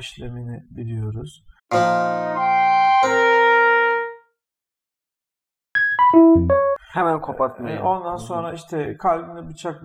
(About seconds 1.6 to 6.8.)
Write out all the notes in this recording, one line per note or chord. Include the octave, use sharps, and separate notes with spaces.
A#2 F3 D#4
G5 C6
C4 A#4
G#6
B5
E4
F2
C#5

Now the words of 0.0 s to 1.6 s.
işlemini biliyoruz.